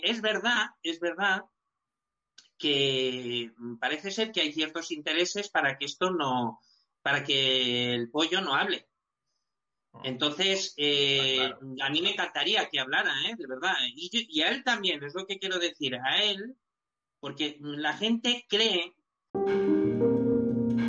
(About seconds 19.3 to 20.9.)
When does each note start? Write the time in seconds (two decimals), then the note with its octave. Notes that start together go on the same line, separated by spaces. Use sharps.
19.35 G3 G4
19.52 G3
19.67 G3 D#4
19.84 A#2
20.01 C4 A#4
20.17 C4
20.33 A#2
20.50 A#2
20.66 A#3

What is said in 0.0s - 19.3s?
es verdad, es verdad que parece ser que hay ciertos intereses para que esto no, para que el pollo no hable. Ah. Entonces, eh, a mí me encantaría que hablara, ¿eh? de verdad. Y, y, a él también, es lo que quiero decir, a él, porque la gente cree